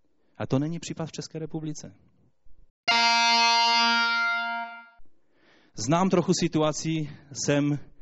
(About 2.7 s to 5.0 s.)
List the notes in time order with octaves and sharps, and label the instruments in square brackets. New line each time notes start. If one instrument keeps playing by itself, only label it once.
[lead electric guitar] F5 A#5